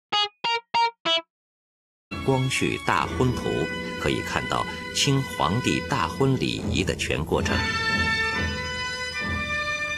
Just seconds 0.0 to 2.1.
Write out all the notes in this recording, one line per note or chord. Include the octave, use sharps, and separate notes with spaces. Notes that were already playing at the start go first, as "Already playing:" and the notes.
G#4
A#4
A#4
E4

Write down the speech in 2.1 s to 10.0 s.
《光绪大婚图》可以看到清皇帝大婚礼仪的全过程。